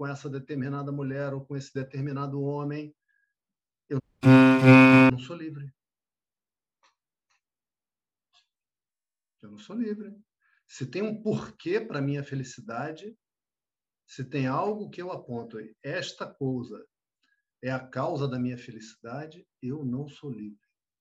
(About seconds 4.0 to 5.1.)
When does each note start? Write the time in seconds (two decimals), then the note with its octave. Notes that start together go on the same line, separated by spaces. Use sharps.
4.25 C3
4.64 C3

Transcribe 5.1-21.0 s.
não sou livre. Eu não sou livre. Se tem um porquê para minha felicidade, se tem algo que eu aponto, esta coisa é a causa da minha felicidade, eu não sou livre.